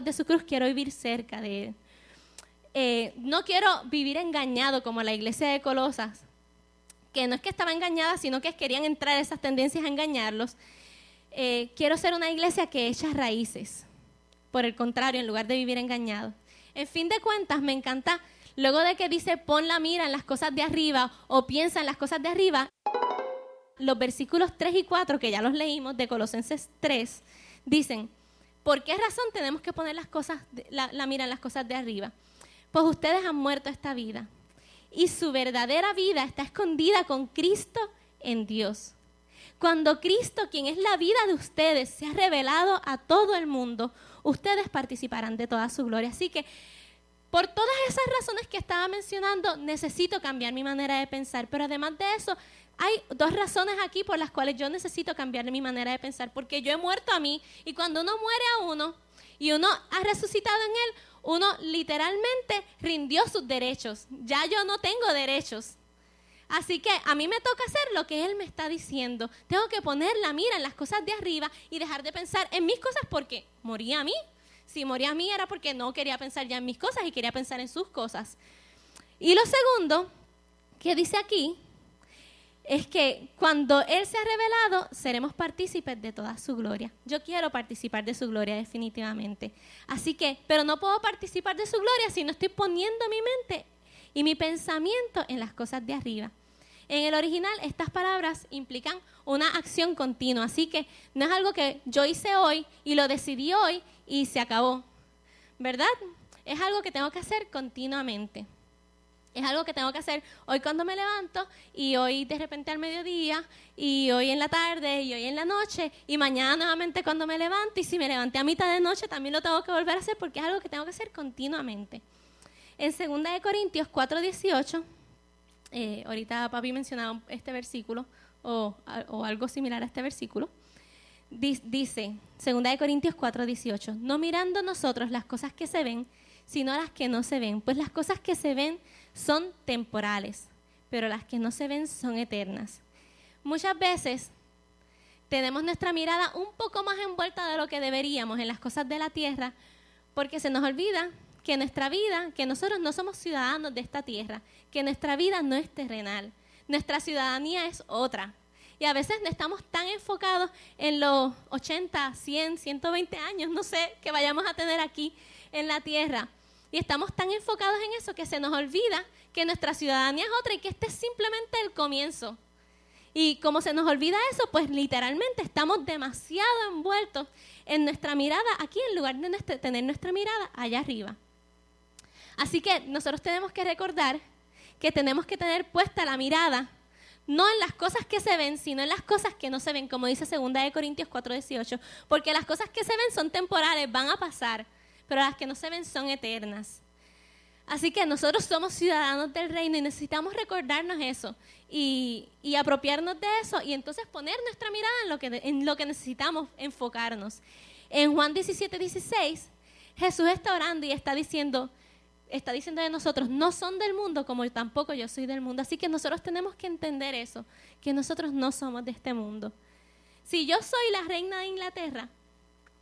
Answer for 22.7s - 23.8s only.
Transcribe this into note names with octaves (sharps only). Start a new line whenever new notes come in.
G#5
B4
B5
F#5
C5